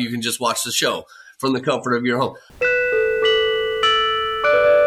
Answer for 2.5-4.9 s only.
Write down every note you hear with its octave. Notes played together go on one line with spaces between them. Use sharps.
B4 F#6 B6 E7
A4
A4 D6 B6 F#7
E6 A6 D7 F#7
D5 D6 F#6 D7
B4
D5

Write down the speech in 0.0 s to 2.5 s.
You can just watch the show from the comfort of your home.